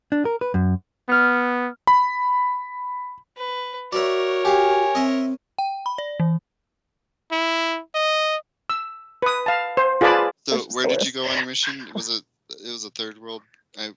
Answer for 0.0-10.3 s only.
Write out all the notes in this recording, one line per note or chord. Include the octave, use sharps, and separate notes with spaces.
D4
A#4
B4
F#2
B3 F6 C#7
B5
B4
F#4 A#4 C#5 D5 E5
G4 F5 G#5
C4 D#5 E5
G5
B5
D5
E3
E4
D#5
E6
B4 D#6
F5 A5
C5
F4 G#4 B4 D5 A5 B5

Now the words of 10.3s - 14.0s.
so where did you go on your mission? Was it it was a third world? I,